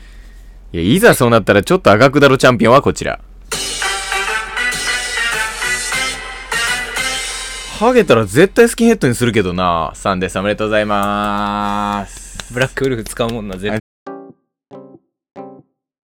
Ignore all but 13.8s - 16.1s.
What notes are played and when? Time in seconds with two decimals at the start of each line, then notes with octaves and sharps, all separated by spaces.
14.06 E3 G3 C#4 G4
14.71 C#3 G3 C4
15.36 C#3 G3 C4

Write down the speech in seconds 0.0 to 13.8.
いや、いざそうなったらちょっと赤くだろチャンピオンはこちら。ハゲたら絶対スキンヘッドにするけどな。3です。おめでとうございます。ブラックウルフ使うもんな、絶対。